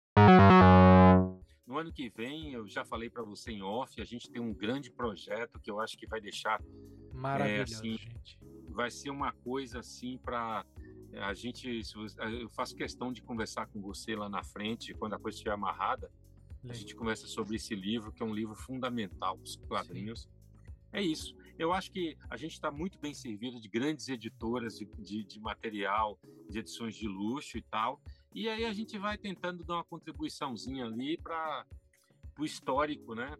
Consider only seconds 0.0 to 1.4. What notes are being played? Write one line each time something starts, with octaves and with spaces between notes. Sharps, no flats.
G#2
F#3
G2
F#3
F#2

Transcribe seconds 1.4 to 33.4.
No ano que vem, eu já falei para você em off, a gente tem um grande projeto que eu acho que vai deixar Maravilhoso, é, assim, gente. Vai ser uma coisa assim para a gente. Eu faço questão de conversar com você lá na frente, quando a coisa estiver amarrada. Legal. A gente conversa sobre esse livro, que é um livro fundamental para os quadrinhos. Sim. É isso. Eu acho que a gente está muito bem servido de grandes editoras de, de, de, material, de edições de luxo e tal. E aí a gente vai tentando dar uma contribuiçãozinha ali para o histórico, né?